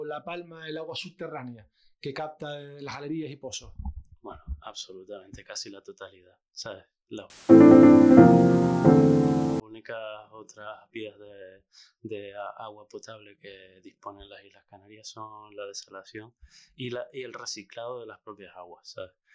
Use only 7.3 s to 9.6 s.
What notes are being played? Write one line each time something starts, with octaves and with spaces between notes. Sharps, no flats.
A2 E3 A3 C4
D4
C4
D4
C4
E2 C3 F3 A#3
E2 D3 A3 C4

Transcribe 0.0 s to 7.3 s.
La Palma el agua subterránea que capta las galerías y pozos? Absolutamente, casi la totalidad, ¿sabes? Las